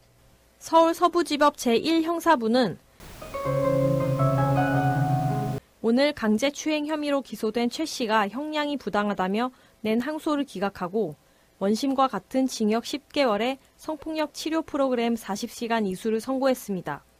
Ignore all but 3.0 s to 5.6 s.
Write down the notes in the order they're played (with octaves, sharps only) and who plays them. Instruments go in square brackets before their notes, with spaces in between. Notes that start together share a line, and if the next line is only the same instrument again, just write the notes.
[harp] D#5
C#5
C#2 C5
E3 C5
E3
C3 C5 D#5
C#2 C#5 E5
C#2 E5 G#5
C3 D#5 F#5
C3 D#5 F#5
D#3
D#3
G#3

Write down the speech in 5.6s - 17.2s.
오늘 강제추행 혐의로 기소된 최 씨가 형량이 부당하다며 낸 항소를 기각하고 원심과 같은 징역 10개월에 성폭력 치료 프로그램 40시간 이수를 선고했습니다.